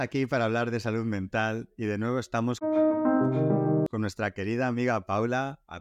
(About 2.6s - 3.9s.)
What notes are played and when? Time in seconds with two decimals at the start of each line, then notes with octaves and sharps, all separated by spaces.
2.61 D#4
2.76 D#4
2.91 D#4
3.05 C4
3.21 C3
3.35 D#3
3.50 G3
3.65 D#3